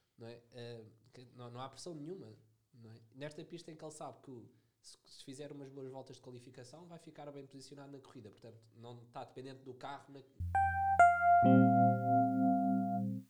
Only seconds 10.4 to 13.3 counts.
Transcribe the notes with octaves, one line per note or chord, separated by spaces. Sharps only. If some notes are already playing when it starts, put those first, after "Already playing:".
Already playing: F2
G5
F5
A#2 G3 C4